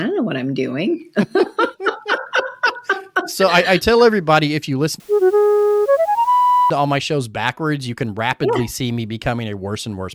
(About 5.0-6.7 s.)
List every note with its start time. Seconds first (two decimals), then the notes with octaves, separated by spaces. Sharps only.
5.09 G#4
5.20 F#4
5.32 G#4
5.87 C#5
5.98 E5
6.07 G#5
6.16 A#5
6.26 B5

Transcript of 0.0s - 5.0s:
don't know what I'm doing. so I, I, tell everybody if you listen